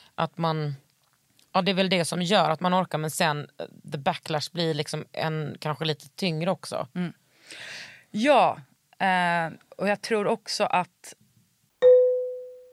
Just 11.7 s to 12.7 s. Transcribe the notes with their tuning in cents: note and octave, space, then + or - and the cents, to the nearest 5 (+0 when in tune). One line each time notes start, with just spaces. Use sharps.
B4 +30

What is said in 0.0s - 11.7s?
Att man, ja det är väl det som gör att man orkar men sen eh, the backlash blir liksom en, kanske lite tyngre också. Ja, eh, och jag tror också att